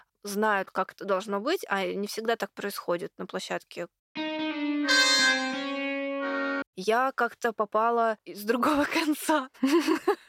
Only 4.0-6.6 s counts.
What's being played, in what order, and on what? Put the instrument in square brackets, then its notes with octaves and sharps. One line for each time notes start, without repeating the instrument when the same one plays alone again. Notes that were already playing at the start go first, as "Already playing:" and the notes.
[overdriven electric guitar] D#4
D#4
D4
[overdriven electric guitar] C#4 [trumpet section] D#4 G#4 C5
[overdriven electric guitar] C4
C#4
[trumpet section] A#3 D#4 F#4 A#4